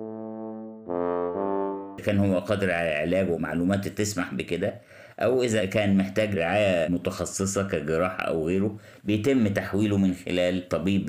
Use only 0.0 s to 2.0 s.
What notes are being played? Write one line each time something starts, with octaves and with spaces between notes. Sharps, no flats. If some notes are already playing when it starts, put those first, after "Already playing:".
Already playing: A2
F2
G2